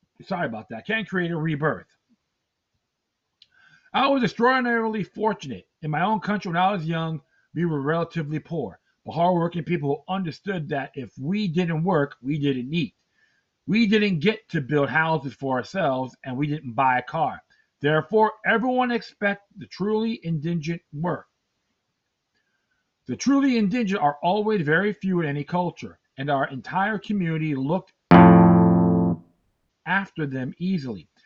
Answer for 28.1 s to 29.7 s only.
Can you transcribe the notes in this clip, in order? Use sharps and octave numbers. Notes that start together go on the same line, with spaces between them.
F2 A2